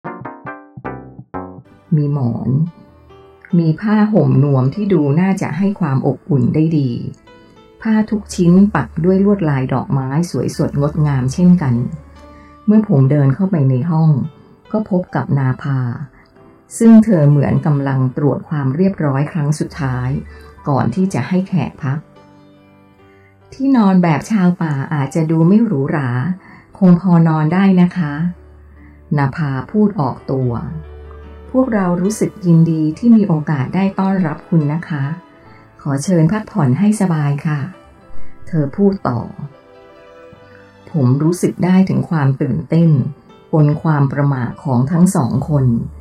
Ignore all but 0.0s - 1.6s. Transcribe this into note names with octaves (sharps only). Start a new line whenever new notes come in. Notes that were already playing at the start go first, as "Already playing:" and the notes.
F3 F#3 A#3 D4 F4
B3 C#4 D#4 F4 A4
D4 G4 C5 E5 G5
C2 B2 D4 G4 A4 B4
F#2 C4 C#4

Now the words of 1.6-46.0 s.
มีหมอนมีผ้าห่มนวมที่ดูน่าจะให้ความอบอุ่นได้ดีผ้าทุกชิ้นปักด้วยลวดลายดอกไม้สวยสดงดงามเช่นกันเมื่อผมเดินเข้าไปในห้องก็พบกับนาภาซึ่งเธอเหมือนกำลังตรวจความเรียบร้อยครั้งสุดท้ายก่อนที่จะให้แขกพักที่นอนแบบชาวป่าอาจจะดูไม่หรูหราคงพอนอนได้นะคะนาภาพูดออกตัวพวกเรารู้สึกยินดีที่มีโอกาสได้ต้อนรับคุณนะคะขอเชิญพักผ่อนให้สบายค่ะเธอพูดต่อผมรู้สึกได้ถึงความตื่นเต้นปนความประหม่าของทั้งสองคน